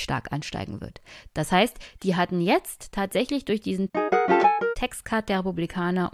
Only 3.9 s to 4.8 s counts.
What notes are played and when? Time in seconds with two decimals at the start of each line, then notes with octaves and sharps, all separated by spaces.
3.94 D#4 G#4
4.12 G#4 A#4 F#5
4.28 C#4 F4 G4 A4
4.43 A4 G#5
4.61 A#4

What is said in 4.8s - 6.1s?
Textcut der Republikaner